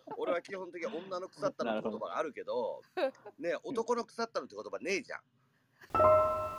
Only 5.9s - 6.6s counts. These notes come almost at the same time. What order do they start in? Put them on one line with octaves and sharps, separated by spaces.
E6 D#5 C6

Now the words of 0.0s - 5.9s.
俺は基本的に女の腐ったのって言葉があるけど、ね男の腐ったのって言葉ねえじゃん。